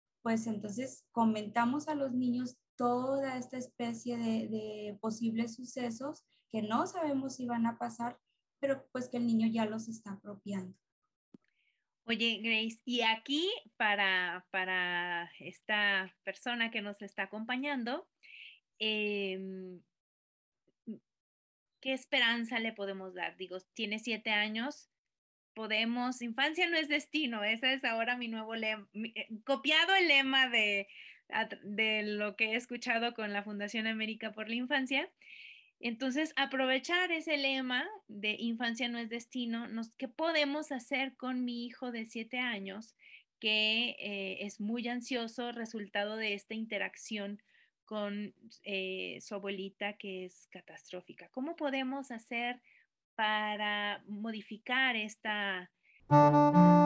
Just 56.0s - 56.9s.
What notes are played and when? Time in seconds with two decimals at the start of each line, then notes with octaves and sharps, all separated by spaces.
56.11 D3 D4
56.32 D4
56.53 F3 D4